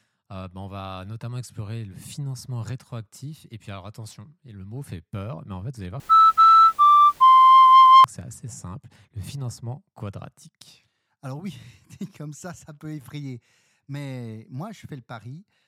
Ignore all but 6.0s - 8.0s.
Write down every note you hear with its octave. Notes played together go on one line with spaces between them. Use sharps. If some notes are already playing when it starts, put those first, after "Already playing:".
E6
E6
D6
C6